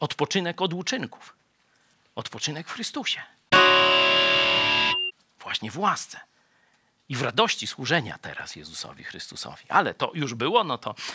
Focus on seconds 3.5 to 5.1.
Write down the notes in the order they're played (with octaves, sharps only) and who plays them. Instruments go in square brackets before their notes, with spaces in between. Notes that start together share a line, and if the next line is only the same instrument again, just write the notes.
[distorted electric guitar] D4 E4 [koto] F#4 D#5 [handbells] C#5 C6 [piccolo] F7